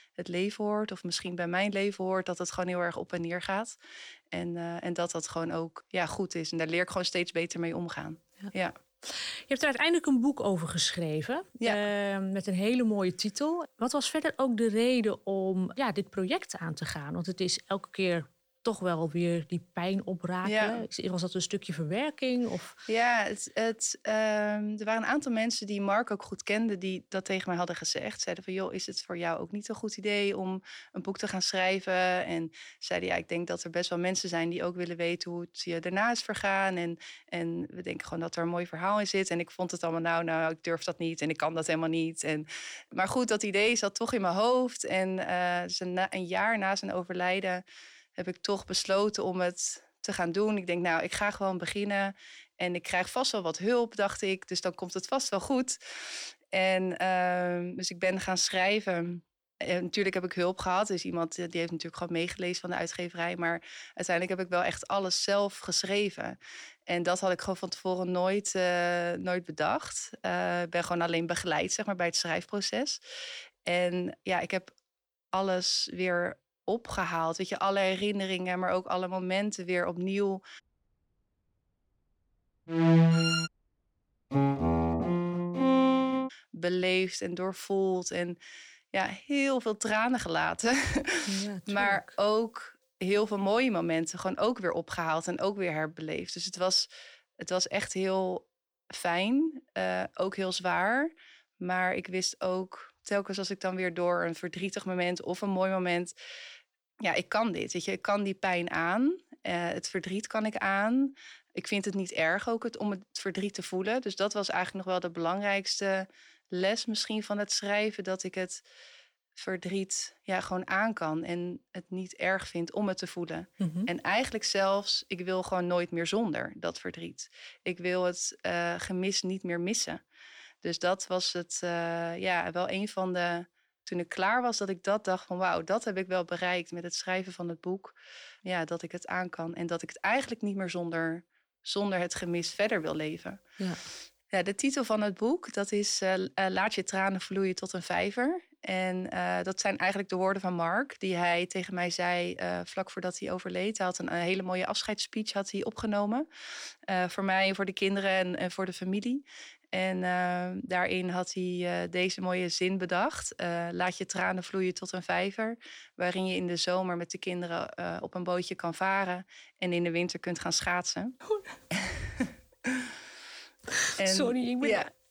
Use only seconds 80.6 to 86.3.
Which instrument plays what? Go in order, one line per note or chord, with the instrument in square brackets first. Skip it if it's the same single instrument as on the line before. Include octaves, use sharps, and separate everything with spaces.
[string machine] E3
F6
[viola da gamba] C#3
E2
F3
C4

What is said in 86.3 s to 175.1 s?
beleefd en doorvoeld. En ja, heel veel tranen gelaten. Ja, maar ook heel veel mooie momenten gewoon ook weer opgehaald en ook weer herbeleefd. Dus het was, het was echt heel fijn, uh, ook heel zwaar. Maar ik wist ook telkens als ik dan weer door een verdrietig moment of een mooi moment. Ja, ik kan dit. Weet je, ik kan die pijn aan. Uh, het verdriet kan ik aan. Ik vind het niet erg ook het, om het verdriet te voelen. Dus dat was eigenlijk nog wel de belangrijkste les misschien van het schrijven. Dat ik het verdriet ja, gewoon aan kan en het niet erg vind om het te voelen. Mhm. En eigenlijk zelfs, ik wil gewoon nooit meer zonder dat verdriet. Ik wil het uh, gemis niet meer missen. Dus dat was het, uh, ja, wel een van de. Toen ik klaar was, dat ik dat dacht van wauw, dat heb ik wel bereikt met het schrijven van het boek. Ja, dat ik het aan kan en dat ik het eigenlijk niet meer zonder, zonder het gemis verder wil leven. Ja. Ja, de titel van het boek, dat is uh, Laat je tranen vloeien tot een vijver. En uh, dat zijn eigenlijk de woorden van Mark, die hij tegen mij zei uh, vlak voordat hij overleed. Hij had een, een hele mooie afscheidsspeech had hij opgenomen. voor mij, voor de kinderen en, en voor de familie. En daarin had hij deze mooie zin bedacht. laat je tranen vloeien tot een vijver. Waarin je in de zomer met de kinderen op een bootje kan varen. En in de winter kunt gaan schaatsen. En, Sorry, ik ben ja.